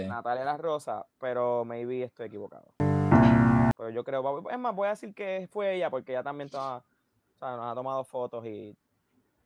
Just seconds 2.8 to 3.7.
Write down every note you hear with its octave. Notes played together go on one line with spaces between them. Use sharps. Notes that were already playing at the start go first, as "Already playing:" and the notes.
Already playing: G2 D3
C2 A#2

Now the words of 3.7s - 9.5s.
Pero yo creo, es más, voy a decir que fue ella porque ella también toma- o sea, nos ha tomado fotos y